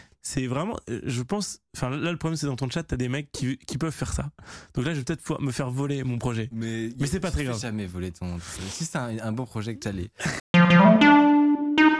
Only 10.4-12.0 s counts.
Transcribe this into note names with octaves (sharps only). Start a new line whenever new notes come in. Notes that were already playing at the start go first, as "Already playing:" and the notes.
F3
F3
G3
A3
D4
D#4